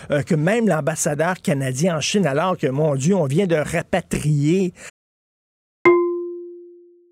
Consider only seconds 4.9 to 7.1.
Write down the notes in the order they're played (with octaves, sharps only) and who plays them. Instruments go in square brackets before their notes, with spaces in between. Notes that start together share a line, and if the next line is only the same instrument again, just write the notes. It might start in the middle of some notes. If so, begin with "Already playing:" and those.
[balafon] F4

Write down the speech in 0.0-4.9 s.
que même l'ambassadeur canadien en Chine, alors que mon On vient de rapatrier,